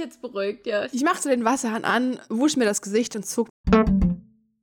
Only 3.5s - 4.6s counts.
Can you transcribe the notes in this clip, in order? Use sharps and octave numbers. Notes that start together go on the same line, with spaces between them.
G3
A3
G3
F3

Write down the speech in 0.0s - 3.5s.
jetzt beruhigt, ja. Ich machte den Wasserhahn an, wusch mir das Gesicht und zog